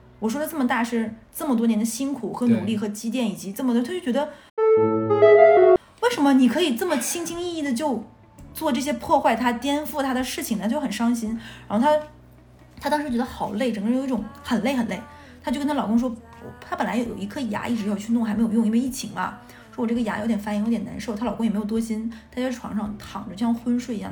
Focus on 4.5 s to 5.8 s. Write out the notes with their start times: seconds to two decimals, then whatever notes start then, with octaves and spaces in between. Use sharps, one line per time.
4.58 A4
4.77 A2
5.09 G#4
5.22 E5
5.38 F5
5.57 F#4